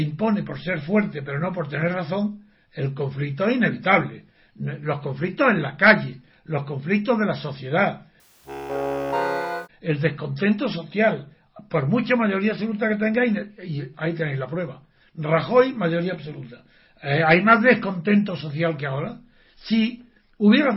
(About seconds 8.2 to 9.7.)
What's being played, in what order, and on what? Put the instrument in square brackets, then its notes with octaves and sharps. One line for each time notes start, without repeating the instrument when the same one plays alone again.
[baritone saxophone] C#2
[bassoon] C#3 [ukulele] A#4 C5 G5
[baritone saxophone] F3 [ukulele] F4 G4 A#5 [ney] B4
[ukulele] F5 B5